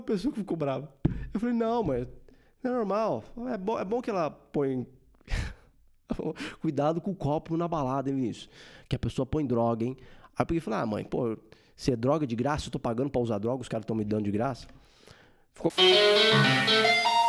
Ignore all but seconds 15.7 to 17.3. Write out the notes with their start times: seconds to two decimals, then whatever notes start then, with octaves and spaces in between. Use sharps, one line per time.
15.78 F#3
15.92 G#3
16.16 A3
16.32 C#2
16.44 C3
16.67 A3
16.85 F5
17.06 A#5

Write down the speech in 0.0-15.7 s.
pessoa que ficou brava. Eu falei, não, mãe, não é normal. É bom, é bom que ela põe. Cuidado com o copo na balada, hein, Vinícius? Que a pessoa põe droga, hein? Aí eu peguei e falei, ah, mãe, pô, se é droga de graça, eu tô pagando pra usar droga, os caras estão me dando de graça. Ficou